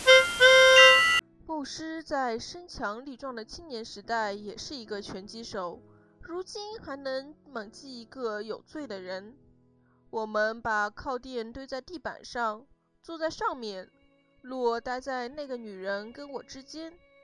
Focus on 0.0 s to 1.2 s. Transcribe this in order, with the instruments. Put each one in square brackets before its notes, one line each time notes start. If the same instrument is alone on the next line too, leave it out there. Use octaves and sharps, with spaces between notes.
[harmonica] C5 [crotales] F6 C7 F7
[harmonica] C5
[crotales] E6 B6 F7